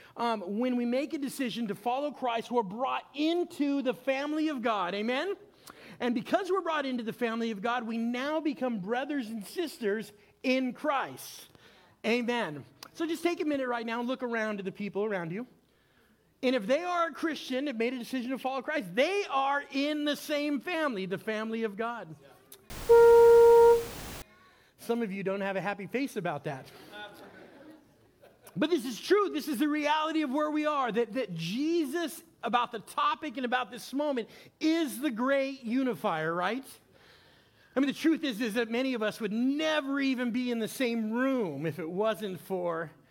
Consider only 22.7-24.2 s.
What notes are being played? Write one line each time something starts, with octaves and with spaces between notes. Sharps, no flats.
A#4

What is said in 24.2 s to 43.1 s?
Some of you don't have a happy face about that. But this is true. This is the reality of where we are that, that Jesus, about the topic and about this moment, is the great unifier, right? I mean, the truth is, is that many of us would never even be in the same room if it wasn't for